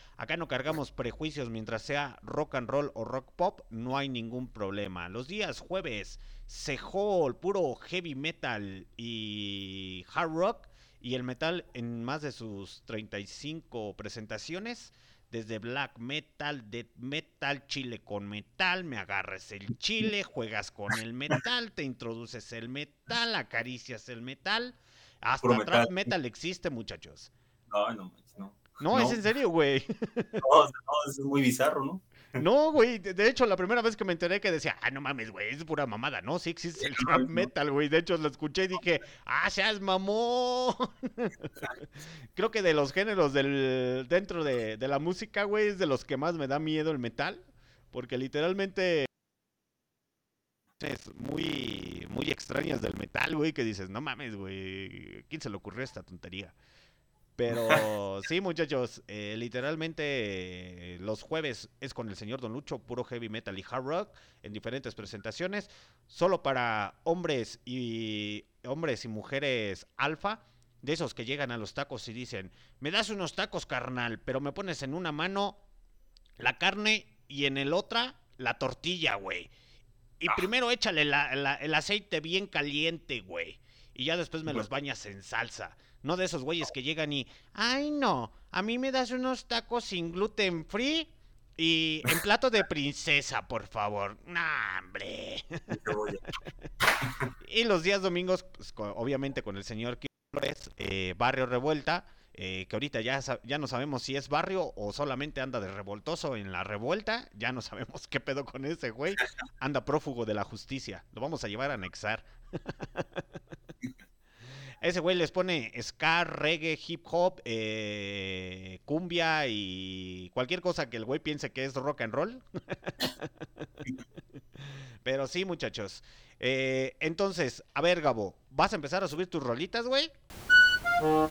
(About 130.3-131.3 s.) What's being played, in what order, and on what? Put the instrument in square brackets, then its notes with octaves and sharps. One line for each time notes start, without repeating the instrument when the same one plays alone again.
[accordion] F#6
F5
D#3